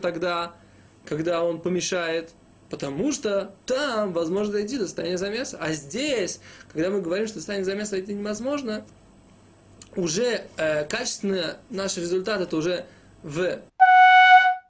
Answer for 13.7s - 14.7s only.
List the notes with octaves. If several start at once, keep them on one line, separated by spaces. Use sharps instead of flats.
F#5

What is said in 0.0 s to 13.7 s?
тогда, когда он помешает? Потому что там возможно дойти до состояния замеса. А здесь, когда мы говорим, что состояние замеса это невозможно, уже э, качественно наш результат это уже в